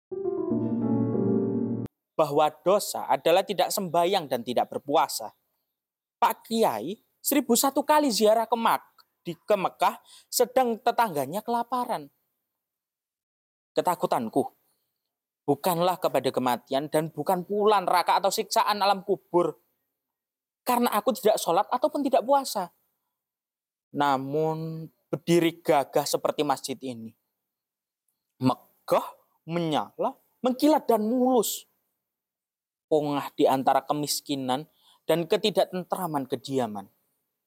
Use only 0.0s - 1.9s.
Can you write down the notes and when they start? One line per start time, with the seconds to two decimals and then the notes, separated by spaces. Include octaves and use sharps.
0.11 G4
0.24 F4
0.37 E4
0.50 A#2 A#3 D4
0.71 A#2
0.82 A3 C#4
0.92 A#2
1.13 A#2 G3 A#3
1.34 A#2
1.55 A#2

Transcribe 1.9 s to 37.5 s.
bahwa dosa adalah tidak sembahyang dan tidak berpuasa. Pak Kiai seribu satu kali ziarah ke, Mak, di, ke Mekah sedang tetangganya kelaparan. Ketakutanku bukanlah kepada kematian dan bukan pula neraka atau siksaan alam kubur. Karena aku tidak sholat ataupun tidak puasa. Namun berdiri gagah seperti masjid ini megah, menyala, mengkilat dan mulus. Pongah di antara kemiskinan dan ketidaktentraman kediaman.